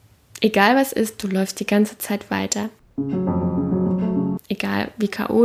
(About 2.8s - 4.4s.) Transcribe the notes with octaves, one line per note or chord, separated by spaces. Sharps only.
C#3
F#3
F2
F2
C#3
F#3
F#3
A3
C#3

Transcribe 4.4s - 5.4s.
Egal wie K.O.